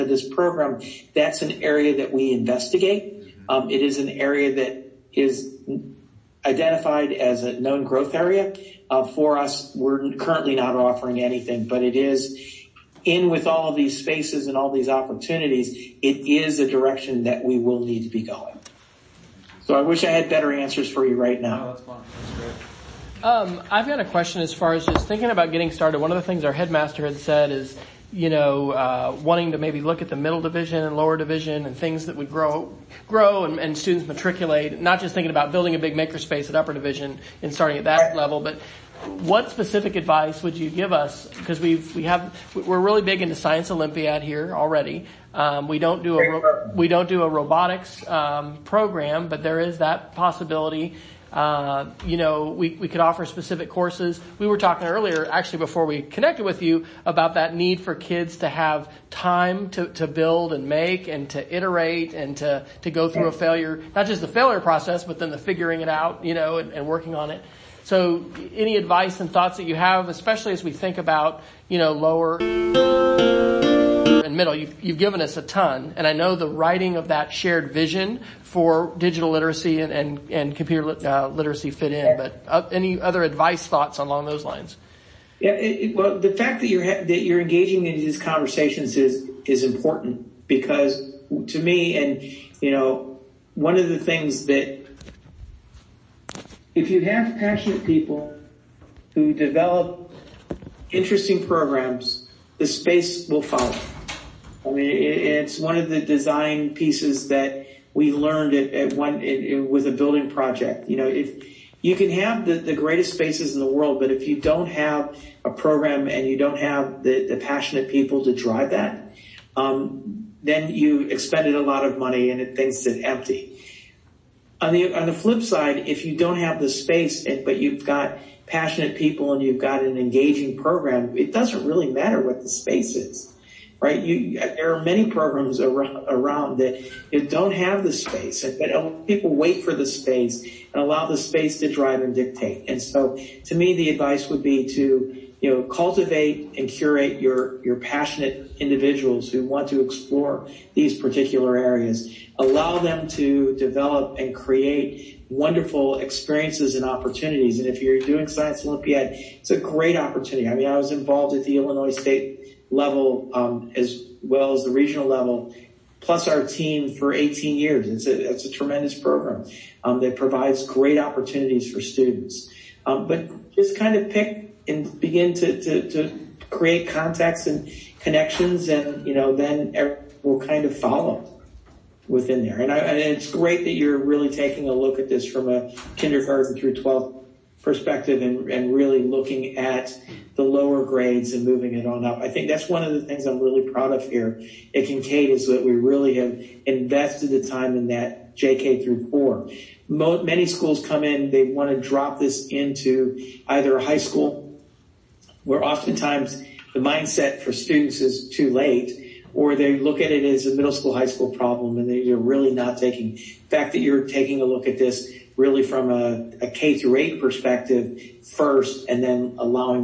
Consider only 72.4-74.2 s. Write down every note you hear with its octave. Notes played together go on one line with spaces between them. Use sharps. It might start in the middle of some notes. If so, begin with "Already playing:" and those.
Already playing: A3 F4
C4
A#3
D4
A#3 D#4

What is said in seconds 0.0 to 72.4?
of this program, that's an area that we investigate. Um, it is an area that is identified as a known growth area uh, for us. We're currently not offering anything, but it is in with all of these spaces and all these opportunities. It is a direction that we will need to be going. So I wish I had better answers for you right now. Oh, that's fine. That's great. Um, I've got a question as far as just thinking about getting started. One of the things our headmaster had said is, you know, uh, wanting to maybe look at the middle division and lower division and things that would grow, grow and, and, students matriculate. Not just thinking about building a big makerspace at upper division and starting at that level, but what specific advice would you give us? Because we've we have we're really big into Science Olympiad here already. Um, we don't do a we don't do a robotics um, program, but there is that possibility. Uh, you know, we, we could offer specific courses. We were talking earlier, actually before we connected with you, about that need for kids to have time to, to build and make and to iterate and to, to go through a failure, not just the failure process, but then the figuring it out, you know, and, and working on it. So any advice and thoughts that you have, especially as we think about, you know, lower